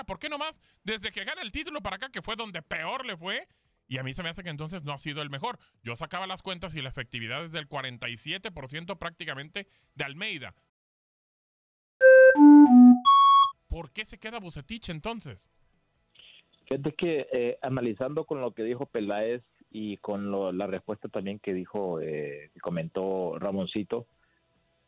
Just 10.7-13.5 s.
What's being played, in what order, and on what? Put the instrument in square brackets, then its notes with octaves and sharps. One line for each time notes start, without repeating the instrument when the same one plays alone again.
[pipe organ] C5
D4
B3
C#6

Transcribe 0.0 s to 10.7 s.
¿Por qué nomás? Desde que gana el título para acá, que fue donde peor le fue. Y a mí se me hace que entonces no ha sido el mejor. Yo sacaba las cuentas y la efectividad es del 47% prácticamente de Almeida.